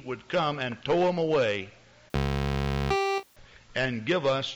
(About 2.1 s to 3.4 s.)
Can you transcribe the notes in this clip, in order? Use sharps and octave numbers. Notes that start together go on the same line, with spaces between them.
C#2
G4